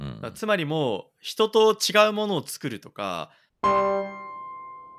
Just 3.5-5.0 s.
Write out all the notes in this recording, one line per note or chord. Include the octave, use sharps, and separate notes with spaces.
G3 C6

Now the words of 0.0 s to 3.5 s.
んだからつまりもう、人と違うものを作るとか、